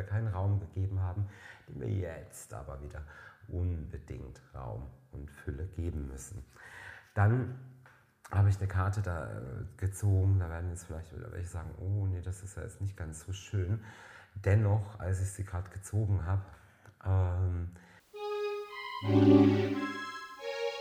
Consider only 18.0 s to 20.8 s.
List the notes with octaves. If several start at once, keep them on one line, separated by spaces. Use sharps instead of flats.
G#4 D#6
B5 C6
G#2 C#4 D4 F#4 G4
C6 E6 G#6
A#4 C#5 G#5